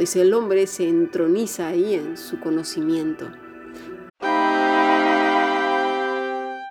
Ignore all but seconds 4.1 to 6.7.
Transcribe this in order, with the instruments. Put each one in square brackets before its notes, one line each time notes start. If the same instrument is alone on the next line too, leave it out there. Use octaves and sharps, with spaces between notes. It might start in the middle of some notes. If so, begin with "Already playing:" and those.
[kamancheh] A3 D#4 [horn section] C4 G4 [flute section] F5 B5 [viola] G5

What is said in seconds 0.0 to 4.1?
y el hombre se entroniza ahí en su conocimiento.